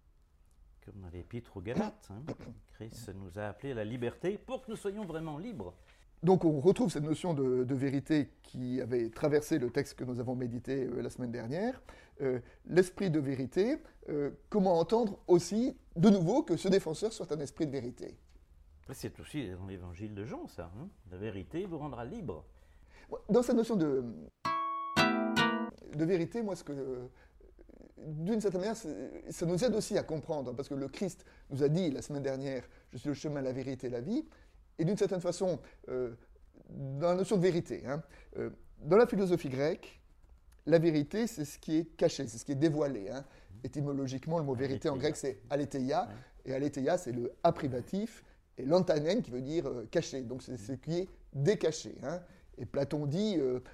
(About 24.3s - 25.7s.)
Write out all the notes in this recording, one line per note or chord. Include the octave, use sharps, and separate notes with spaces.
E4 C#6
A3 B3 E4 G4 E5 F6
A#3 A#4 B4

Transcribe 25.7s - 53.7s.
de vérité, moi, ce que, d'une certaine manière, ça nous aide aussi à comprendre, parce que le Christ nous a dit la semaine dernière, je suis le chemin, la vérité et la vie, et d'une certaine façon, euh, dans la notion de vérité, hein, euh, dans la philosophie grecque, la vérité, c'est ce qui est caché, c'est ce qui est dévoilé. hein. Étymologiquement, le mot vérité en grec, c'est aletheia, et aletheia, c'est le a privatif, et lantanen qui veut dire euh, caché, donc c'est ce qui est décaché. hein. Et Platon dit, euh,